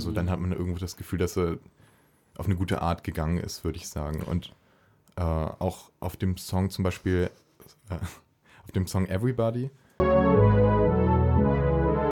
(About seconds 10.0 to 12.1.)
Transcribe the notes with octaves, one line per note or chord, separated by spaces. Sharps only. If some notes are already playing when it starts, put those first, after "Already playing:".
Already playing: D2 C#3 F#3 C#5
A4
G#1 G#2 G#3 B4
E2 B2 F#3 A4
C#2 C#3 E3 G#3 B4
D3 G#3 A4